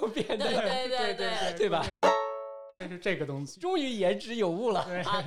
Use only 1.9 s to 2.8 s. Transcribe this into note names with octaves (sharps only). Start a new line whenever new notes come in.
A4 C#5 D5 E5 A#5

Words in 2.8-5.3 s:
是这个东西，终于言之有物了啊！